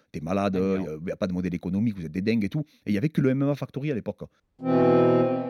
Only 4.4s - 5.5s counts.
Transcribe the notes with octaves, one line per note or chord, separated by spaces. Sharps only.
B2 E3 C4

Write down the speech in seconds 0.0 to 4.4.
T'es malade, il n'y a pas de modèle économique, vous êtes des dingues et tout. Et il y avait que le MMA Factory à l'époque.